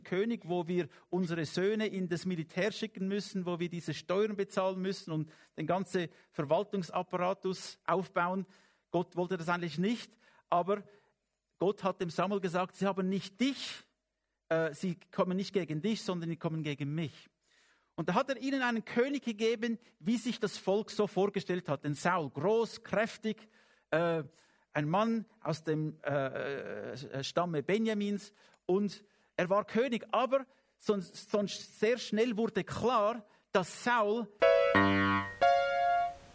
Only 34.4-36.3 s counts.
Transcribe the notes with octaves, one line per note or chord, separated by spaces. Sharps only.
B4 C#5 E5
G2 A#6
C#5 F5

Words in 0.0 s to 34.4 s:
König, wo wir unsere Söhne in das Militär schicken müssen, wo wir diese Steuern bezahlen müssen und den ganzen Verwaltungsapparatus aufbauen. Gott wollte das eigentlich nicht, aber Gott hat dem Samuel gesagt, sie haben nicht dich, äh, sie kommen nicht gegen dich, sondern sie kommen gegen mich. Und da hat er ihnen einen König gegeben, wie sich das Volk so vorgestellt hat. Den Saul, groß, kräftig, äh, ein Mann aus dem äh, äh, Stamme Benjamins und er war König, aber sonst, sonst sehr schnell wurde klar, dass Saul